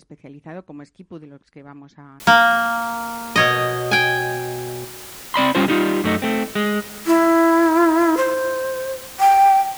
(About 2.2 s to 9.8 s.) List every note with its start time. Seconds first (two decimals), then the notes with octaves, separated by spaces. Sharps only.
2.27 A#3
3.36 B2 C#5 D#5
3.91 G5 G#5
5.34 C4 D5 B5 C6
5.55 G3 C#4 F4 C5
5.68 G3 D#4 F4
6.04 F#2 A3 D#4
6.22 A3 C4
6.55 G#3
7.07 E4
8.17 C5
9.20 G5